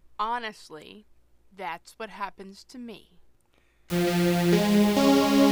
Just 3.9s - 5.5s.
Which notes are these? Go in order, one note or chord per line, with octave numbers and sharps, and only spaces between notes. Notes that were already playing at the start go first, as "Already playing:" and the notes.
Already playing: F3
F3
G#3
C#4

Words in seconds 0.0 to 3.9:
honestly, that's what happens to me.